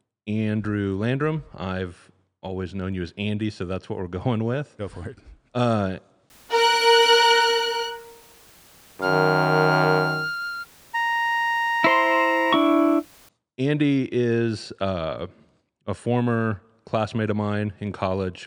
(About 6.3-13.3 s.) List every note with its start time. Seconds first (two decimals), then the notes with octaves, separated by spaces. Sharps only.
6.52 A#4 F#6
9.02 F#2 D#3 F6
10.94 A#5
11.84 E4 C5 C6
12.53 D4 E4 C#6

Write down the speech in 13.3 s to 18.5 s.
Andy is uh, a former classmate of mine in college.